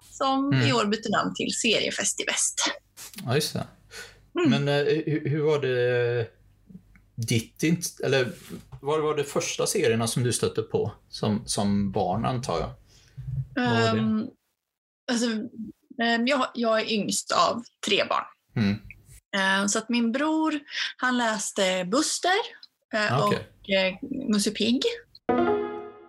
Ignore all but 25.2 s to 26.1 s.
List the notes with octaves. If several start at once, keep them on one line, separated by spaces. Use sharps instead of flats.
B3
F4
G#4